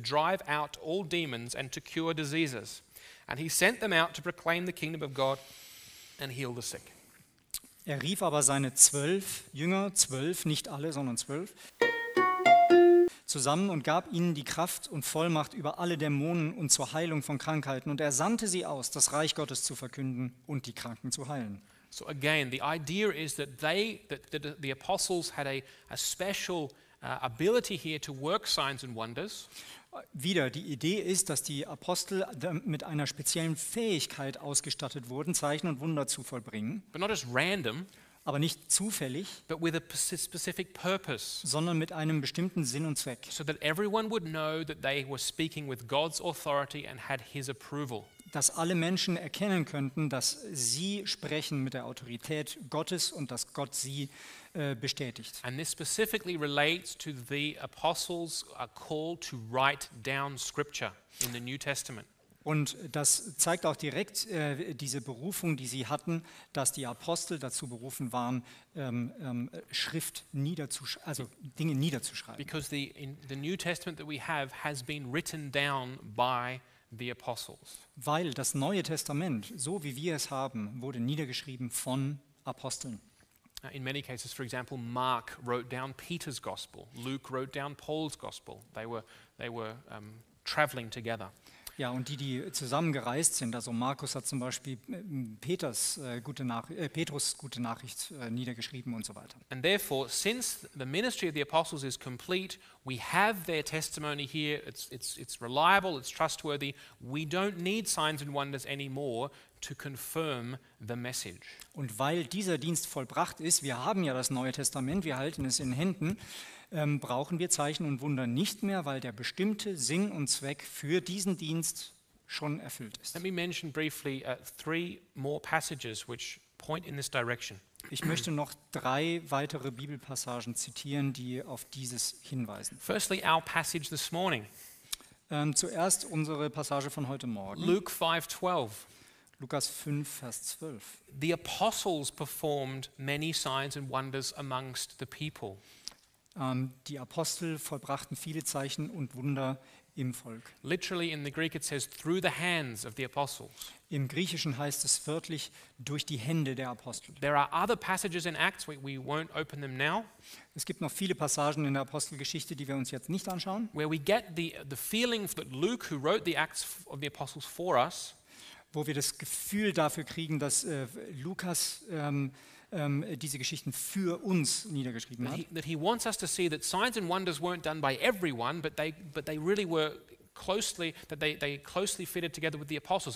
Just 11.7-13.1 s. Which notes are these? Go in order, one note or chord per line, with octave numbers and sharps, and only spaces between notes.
A#4
F#4
F5
F4